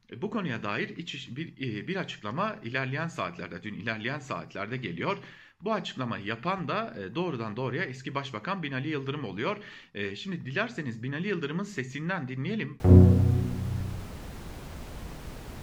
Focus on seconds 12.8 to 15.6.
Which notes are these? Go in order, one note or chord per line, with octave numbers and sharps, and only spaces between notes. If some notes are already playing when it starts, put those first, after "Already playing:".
F#2 B2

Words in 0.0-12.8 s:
bu konuya dair bir, e, bir açıklama ilerleyen saatlerde, dün ilerleyen saatlerde geliyor. Bu açıklamayı yapan da e, doğrudan doğruya eski başbakan Binali Yıldırım oluyor. E, şimdi dilerseniz Binali Yıldırım'ın sesinden dinleyelim.